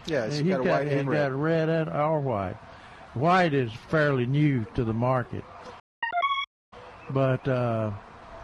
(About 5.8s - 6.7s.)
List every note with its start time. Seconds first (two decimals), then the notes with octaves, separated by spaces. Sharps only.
6.02 A#5
6.12 F5
6.22 C#6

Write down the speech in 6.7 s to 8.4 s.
but. Uh,